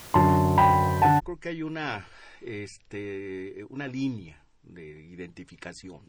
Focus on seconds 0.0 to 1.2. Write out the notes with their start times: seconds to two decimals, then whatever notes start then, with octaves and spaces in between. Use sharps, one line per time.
0.14 F#2 D3 F#3 A5 C6
0.58 G5 B5
1.02 D3 F#5 A5